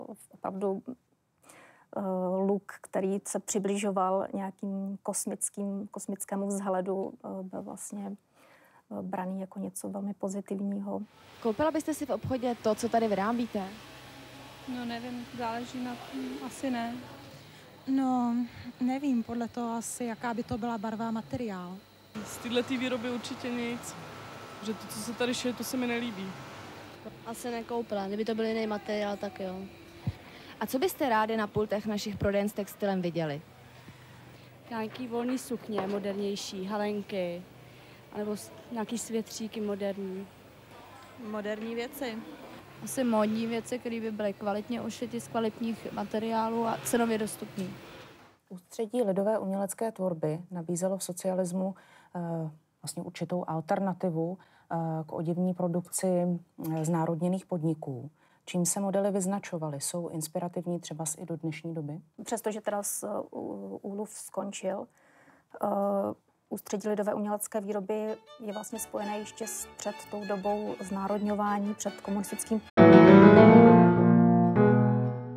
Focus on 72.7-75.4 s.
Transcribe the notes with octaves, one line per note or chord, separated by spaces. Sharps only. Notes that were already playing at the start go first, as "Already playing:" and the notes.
A2 E3 F#3
F#3
G3
G#3
A#2 F3 A3
A#3
F3
A#2 F3
B2 G#3